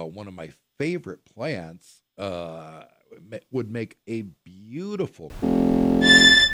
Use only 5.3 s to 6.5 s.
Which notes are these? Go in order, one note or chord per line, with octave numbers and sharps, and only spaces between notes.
F1
A6